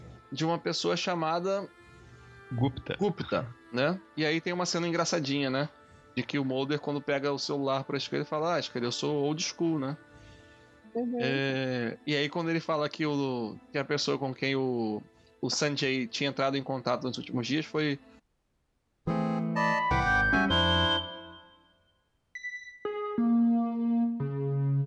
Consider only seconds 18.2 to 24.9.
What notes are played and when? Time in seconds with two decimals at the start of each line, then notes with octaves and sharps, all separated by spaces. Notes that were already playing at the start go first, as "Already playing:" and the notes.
19.07 E3 A3 C4 G#4
19.56 D5 D#5 A5 B5
19.91 C2 A2 E3 F#5 G5 D6
20.05 G#1 G6
20.33 G3 A3 C#4 F#4 E5 G#5
20.50 F2 D4 E4 C5 G7
22.35 B6
22.85 G#4
23.18 A#3
24.20 C#3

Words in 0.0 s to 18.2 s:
de uma pessoa chamada Gupta. Gupta, né? E aí tem uma cena engraçadinha, né? De que o Mulder, quando pega o celular pra escolher, ele fala: Ah, escolher, eu sou old school, né? Uhum. É, e aí, quando ele fala que, o, que a pessoa com quem o, o Sanjay tinha entrado em contato nos últimos dias foi